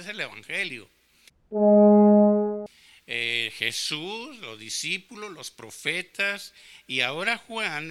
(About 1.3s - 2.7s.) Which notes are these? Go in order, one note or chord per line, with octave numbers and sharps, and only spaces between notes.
G#3